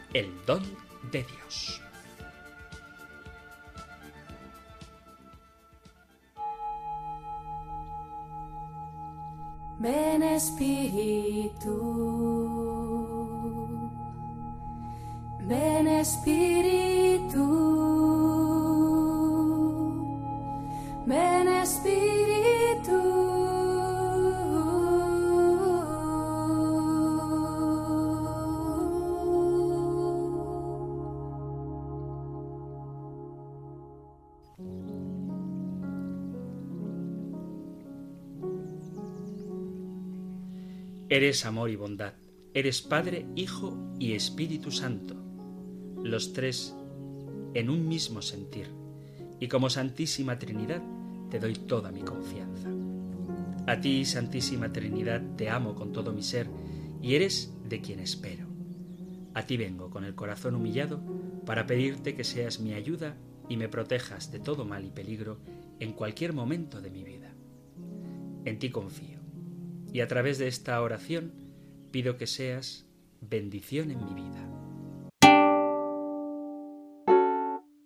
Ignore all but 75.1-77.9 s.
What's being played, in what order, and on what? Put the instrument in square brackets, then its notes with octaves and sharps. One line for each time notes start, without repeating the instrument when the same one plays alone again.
[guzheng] D4 [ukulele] G4 G5
[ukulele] C#4 F#4 A4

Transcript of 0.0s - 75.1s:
el don de Dios. Ven Espíritu, ven Espíritu, ven Espíritu. Eres amor y bondad, eres Padre, Hijo y Espíritu Santo, los tres en un mismo sentir, y como Santísima Trinidad te doy toda mi confianza. A ti, Santísima Trinidad, te amo con todo mi ser, y eres de quien espero. A ti vengo con el corazón humillado para pedirte que seas mi ayuda y me protejas de todo mal y peligro en cualquier momento de mi vida. En ti confío y a través de esta oración pido que seas bendición en mi vida.